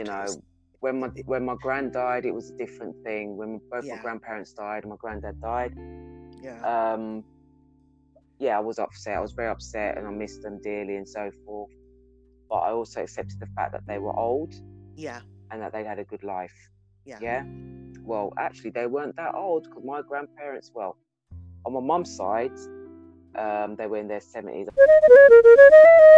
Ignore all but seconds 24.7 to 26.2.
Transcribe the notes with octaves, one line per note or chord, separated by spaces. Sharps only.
C#5
D#5
D#5
B4
C#5
A#4
A#4
C#5
D#5
E5
D#5